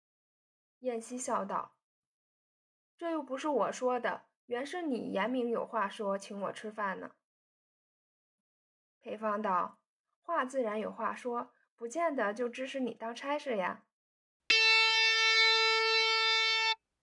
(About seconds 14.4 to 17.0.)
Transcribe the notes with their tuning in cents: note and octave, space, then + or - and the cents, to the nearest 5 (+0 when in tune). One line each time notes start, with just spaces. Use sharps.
A4 +25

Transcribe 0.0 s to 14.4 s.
燕西笑道：“这又不是我说的，原是你言明有话说，请我吃饭呢。”裴芳道：“话自然有话说，不见得就支持你当差事呀。”